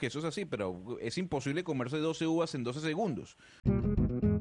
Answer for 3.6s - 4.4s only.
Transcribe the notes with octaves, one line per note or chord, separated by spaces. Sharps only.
C2 A#2 G3
F1 A#2 G#3
G#1 D#2 G#2 B2
B2
E2 G#2 G#3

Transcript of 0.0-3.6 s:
que eso es así, pero es imposible comerse 12 uvas en 12 segundos.